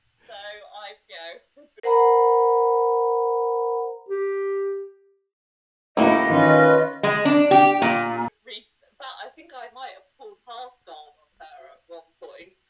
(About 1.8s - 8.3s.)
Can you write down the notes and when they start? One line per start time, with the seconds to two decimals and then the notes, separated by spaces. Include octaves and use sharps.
1.83 A#4 C5 F#5 A#5 B5
4.09 G4
5.97 C#2 A3 A#3 E4 F#4 D#5
6.30 D#3 C#4 F4 B4
7.03 G#3
7.25 D4
7.51 G4
7.82 A#2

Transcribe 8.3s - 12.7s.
re- fact, I think I might have pulled half guard on her at one point.